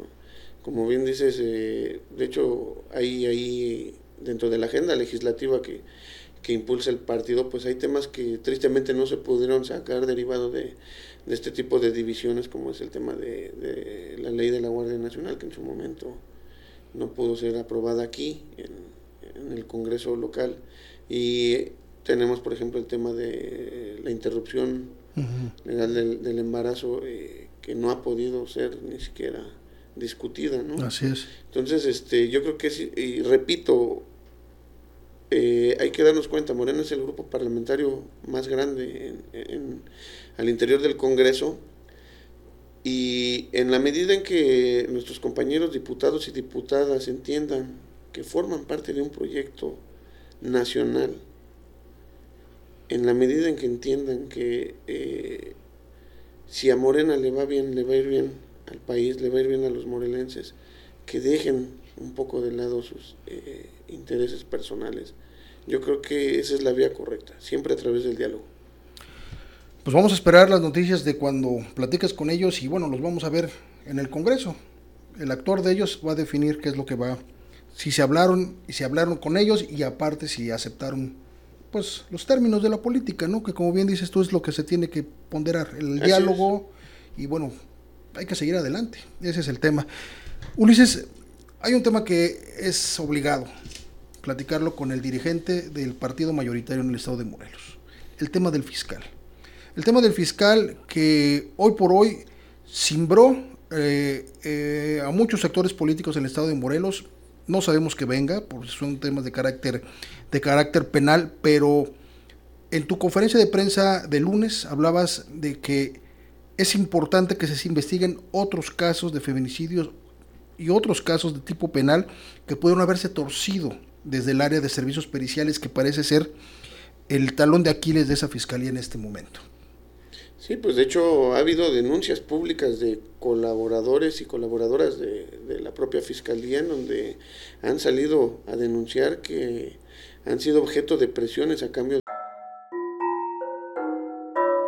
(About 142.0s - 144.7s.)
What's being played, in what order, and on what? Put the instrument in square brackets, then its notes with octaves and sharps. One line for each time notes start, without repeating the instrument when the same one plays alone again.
[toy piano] D#5 F#5 E6
F4
F4 G#5 A#5
C5
D#4 G4 A#4 B4 F#5
F4 C#5 D#5 B5 D6 E6